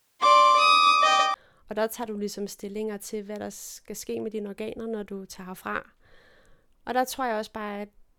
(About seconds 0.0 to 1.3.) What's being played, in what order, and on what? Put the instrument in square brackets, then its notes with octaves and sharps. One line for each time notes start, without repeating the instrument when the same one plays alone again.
[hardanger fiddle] D5 C6 [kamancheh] D6
[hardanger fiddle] D#6
D#5 G5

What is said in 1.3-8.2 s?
Og der tager du ligesom stillinger til, hvad der skal ske med dine organer, når du tager fra. Og der tror jeg også bare, at,